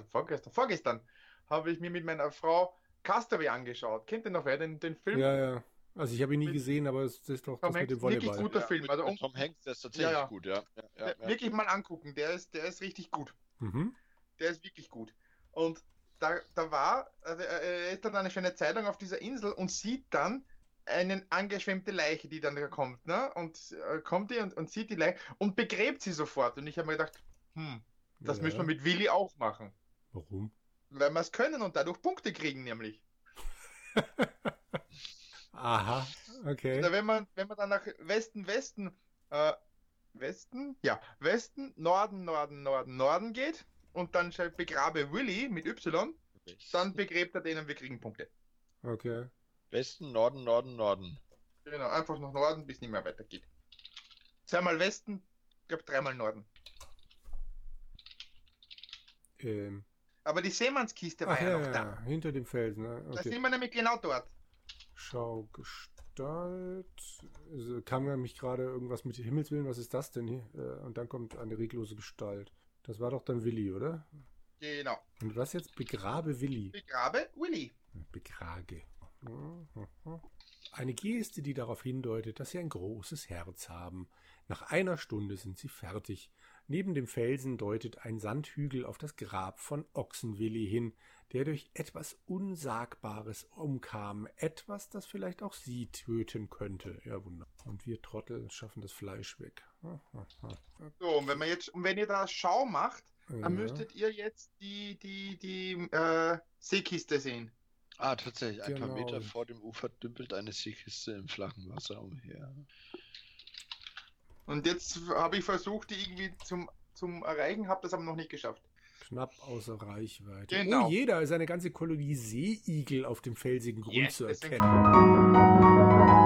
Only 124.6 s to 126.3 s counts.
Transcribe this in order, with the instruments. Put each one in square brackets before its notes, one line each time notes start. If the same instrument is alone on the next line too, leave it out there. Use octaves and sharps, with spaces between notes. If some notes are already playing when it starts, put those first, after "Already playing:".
Already playing: [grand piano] G#2 B5 D#6
G#2
D#6
F#3 A#5 C#6
F#3
G#2 F#5 A#5
F#3
A#5 C#6
G#2
B5
G#2 A#5
G#5 B5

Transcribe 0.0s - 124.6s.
vorgestern, vorgestern, habe ich mir mit meiner Frau Castaway angeschaut. Kennt ihr noch wer den, den Film? Ja, ja. Also ich habe ihn nie Mit- gesehen, aber es ist doch Tom das mit dem Hanks, wirklich Volleyball. gut. guter Film, Mit, also mit um- Tom Hanks, der ist tatsächlich Ja, ja. gut, ja. ja, ja, ja. Wirklich mal angucken, der ist, der ist richtig gut. Mhm. Der ist wirklich gut. Und da, da war, also er ist dann eine schöne Zeit lang auf dieser Insel und sieht dann eine angeschwemmte Leiche, die dann da kommt, ne? Und äh, kommt die und, und sieht die Leiche und begräbt sie sofort. Und ich habe mir gedacht, hm, das Ja. müssen wir mit Willi auch machen. Warum? Weil wir es können und dadurch Punkte kriegen, nämlich. Aha, okay. Oder wenn man, wenn man dann nach Westen, Westen, äh, Westen, ja, Westen, Norden, Norden, Norden, Norden geht und dann schreibt begrabe Willi mit Y, dann begräbt er den und wir kriegen Punkte. Okay. Westen, Norden, Norden, Norden. Genau, einfach nach Norden, bis nicht mehr weitergeht. Zweimal Westen, ich glaube dreimal Norden. Ähm, Aber die Seemannskiste war ach ja, ja, noch ja, da. hinter dem Felsen. Ne? Da Okay. sind wir nämlich genau dort. Schau Gestalt. Also, kam ja mich gerade irgendwas mit Himmelswillen, was ist das denn hier? Äh, Und dann kommt eine reglose Gestalt. Das war doch dann Willi, oder? Genau. Und was jetzt? Begrabe Willi. Begrabe Willi. Begrage. Eine Geste, die darauf hindeutet, dass sie ein großes Herz haben. Nach einer Stunde sind sie fertig. Neben dem Felsen deutet ein Sandhügel auf das Grab von Ochsenwilli hin, der durch etwas Unsagbares umkam. Etwas, das vielleicht auch sie töten könnte. Ja, wunderbar. Und wir Trottel schaffen das Fleisch weg. So, und wenn man jetzt, und wenn ihr da Schau macht, Ja. dann müsstet ihr jetzt die, die, die äh, Seekiste sehen. Ah, tatsächlich. Ein paar Genau. Meter vor dem Ufer dümpelt eine Seekiste im flachen Wasser umher. Und jetzt habe ich versucht, die irgendwie zum, zum Erreichen, habe das aber noch nicht geschafft. Knapp außer Reichweite. Genau. Oh je, da ist eine ganze Kolonie Seeigel auf dem felsigen Grund zu deswegen erkennen.